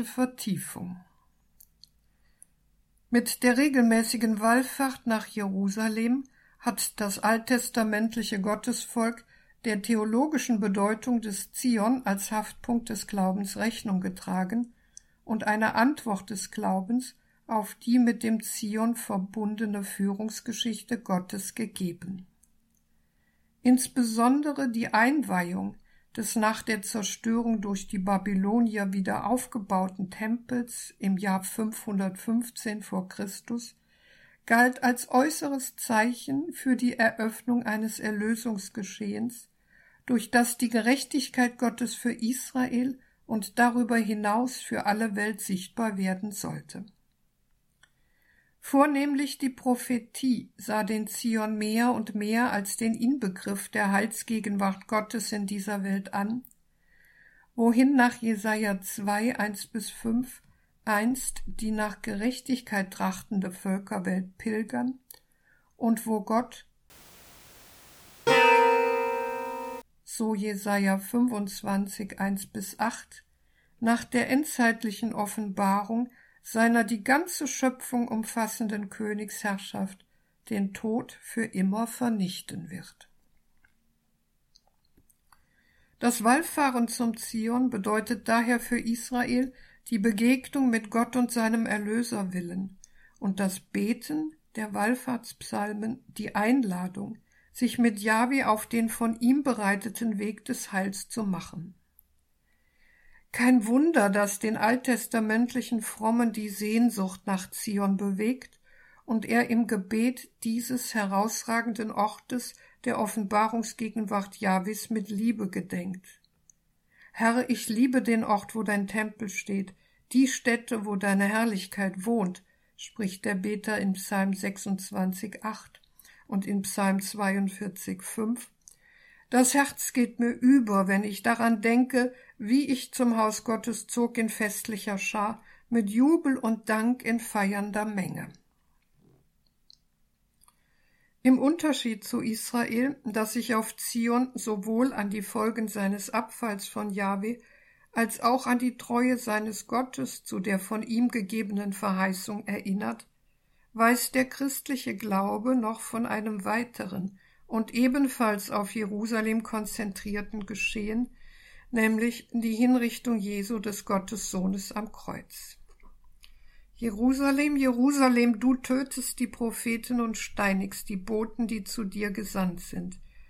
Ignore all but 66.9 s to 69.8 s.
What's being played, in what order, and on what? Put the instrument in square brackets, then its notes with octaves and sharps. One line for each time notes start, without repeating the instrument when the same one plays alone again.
[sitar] B3 C4 A#4